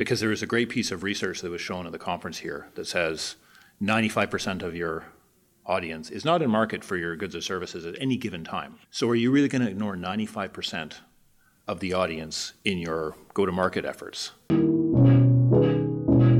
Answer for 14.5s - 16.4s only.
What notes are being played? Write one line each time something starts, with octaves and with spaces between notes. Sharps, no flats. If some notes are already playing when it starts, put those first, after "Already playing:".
Already playing: D#3 G3 A#3 E4
B2 G3 C#4
D#3 G3 C#4 G#4 B4
B2 G#3 C#4 E4